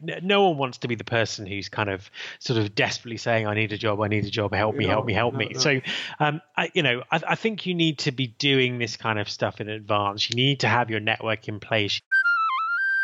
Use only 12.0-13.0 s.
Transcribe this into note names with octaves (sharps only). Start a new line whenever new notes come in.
G6
F6
E6
C6
E6
F6
G6